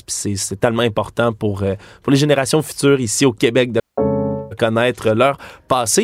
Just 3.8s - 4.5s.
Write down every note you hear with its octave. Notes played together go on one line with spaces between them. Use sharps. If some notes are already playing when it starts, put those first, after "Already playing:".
F2 C#3 G#3 A4 C#5